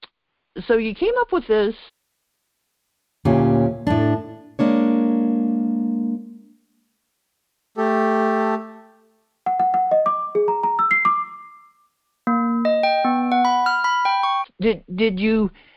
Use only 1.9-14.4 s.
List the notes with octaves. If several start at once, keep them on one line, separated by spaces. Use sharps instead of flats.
D2 A#2 C#4 G4
A2 D4
G#3 A#3 D4 C#5
A3 G4 A4
F#5
F#5
F#5
D#5
D6
G#4
A#5
A#5
E6
C7
D6
A#3
D#5
G5
B3
F#5
B5
F6
B5
G5
C#6